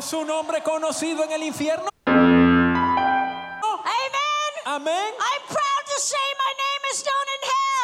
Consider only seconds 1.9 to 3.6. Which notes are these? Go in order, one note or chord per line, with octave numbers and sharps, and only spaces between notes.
F2
B5
G5